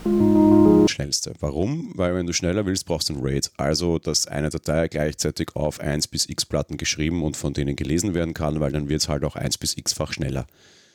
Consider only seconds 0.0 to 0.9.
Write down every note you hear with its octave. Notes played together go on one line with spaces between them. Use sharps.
G#3 F4
G#2 D#4
G#2 D#4
G#2 F4
F3 G#4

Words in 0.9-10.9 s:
Schnellste. Warum? Weil wenn du schneller willst, brauchst du ein RAID. Also, dass eine Datei gleichzeitig auf 1 bis x Platten geschrieben und von denen gelesen werden kann, weil dann wird es halt auch 1 bis x-fach schneller.